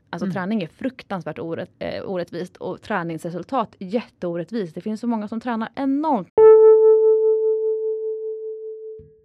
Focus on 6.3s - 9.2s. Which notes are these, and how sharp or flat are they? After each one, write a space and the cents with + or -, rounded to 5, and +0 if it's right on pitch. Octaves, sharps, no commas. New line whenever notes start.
A4 -5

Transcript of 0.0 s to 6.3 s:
Alltså mm. träning är fruktansvärt orätt, eh, orättvist och träningsresultat jätteorättvist. Det finns så många som tränar enormt